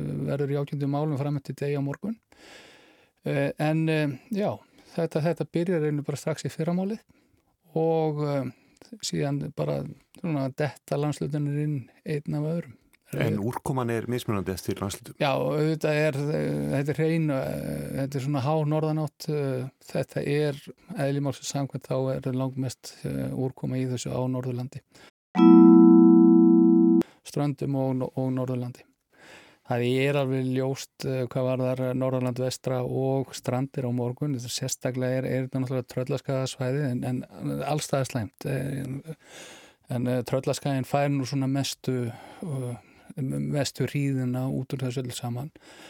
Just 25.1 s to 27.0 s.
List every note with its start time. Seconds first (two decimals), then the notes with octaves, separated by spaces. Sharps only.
25.35 F#3 A3 B3 E4